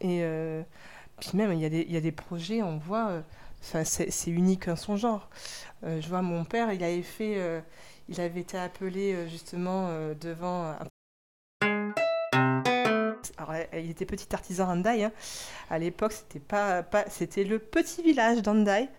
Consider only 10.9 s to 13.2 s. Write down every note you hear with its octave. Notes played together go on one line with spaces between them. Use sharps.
G#3
E5
C3
B3
A3